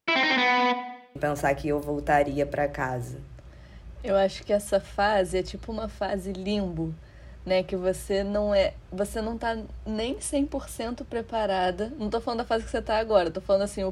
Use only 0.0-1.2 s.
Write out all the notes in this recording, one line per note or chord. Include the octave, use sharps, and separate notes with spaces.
E4
C4
D#4
C4
B3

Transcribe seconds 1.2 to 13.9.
pensar que eu voltaria para casa. Eu acho que essa fase é tipo uma fase limbo, né? Que você não é. Você não tá nem 100% preparada. Não tô falando da fase que você tá agora, tô falando assim, o